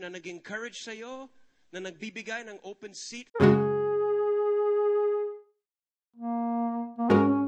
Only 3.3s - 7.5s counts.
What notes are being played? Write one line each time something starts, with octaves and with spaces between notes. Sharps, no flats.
A#4
F#2 C#3 G#3 F#4 G#4
A#3
A#3
G#2 G#3 C#4 F#4 A#4
C#4